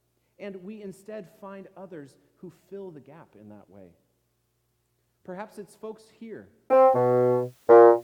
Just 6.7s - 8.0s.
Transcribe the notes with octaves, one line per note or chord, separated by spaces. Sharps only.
C4
B2
A#2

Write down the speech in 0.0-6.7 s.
And we instead find others who fill the gap in that way. Perhaps it's folks here